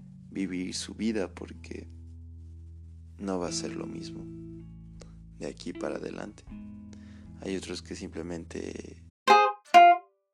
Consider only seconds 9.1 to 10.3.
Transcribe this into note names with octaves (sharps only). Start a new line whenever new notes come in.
G#4 C5
F4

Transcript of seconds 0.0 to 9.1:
vivir su vida porque no va a ser lo mismo de aquí para adelante. Hay otros que simplemente